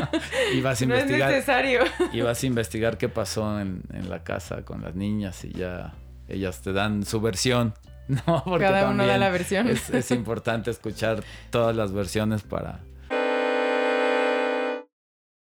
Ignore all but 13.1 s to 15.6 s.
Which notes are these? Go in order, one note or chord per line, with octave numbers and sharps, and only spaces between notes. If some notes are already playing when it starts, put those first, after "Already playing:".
C4 D4 D#4 A4 B4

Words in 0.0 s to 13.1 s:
y vas a investigar. No es necesario. y vas a investigar qué pasó en, la casa con las niñas y ya ellas te dan su versión. No, porque Cada uno da la versión. es importante escuchar todas las versiones para